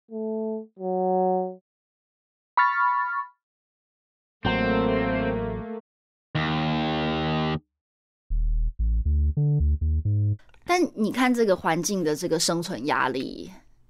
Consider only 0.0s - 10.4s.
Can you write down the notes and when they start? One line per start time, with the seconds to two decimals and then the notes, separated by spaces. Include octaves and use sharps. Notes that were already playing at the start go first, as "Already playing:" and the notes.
0.11 A3
0.79 F#3
2.57 B5 C#6 F6 A6
4.45 A1 F#3 A3 A#3 C4
6.35 D#2
8.30 D#1
8.79 A1
9.05 D2
9.37 D3
9.60 D2
9.81 D#2
10.05 G#2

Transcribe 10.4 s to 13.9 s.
但你看这个环境的这个生存压力，